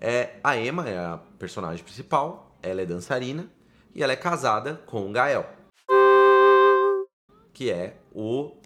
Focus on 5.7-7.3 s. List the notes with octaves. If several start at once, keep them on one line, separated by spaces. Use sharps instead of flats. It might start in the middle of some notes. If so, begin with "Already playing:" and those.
G4 C5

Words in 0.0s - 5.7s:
É, a Emma é a personagem principal, ela é dançarina e ela é casada com o Gael,